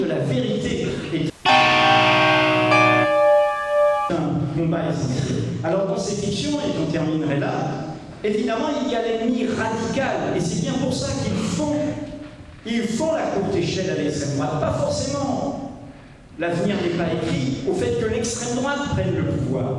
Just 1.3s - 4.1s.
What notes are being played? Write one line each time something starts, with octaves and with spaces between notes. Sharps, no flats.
D#4 F#4 G5 A5
D5 G#5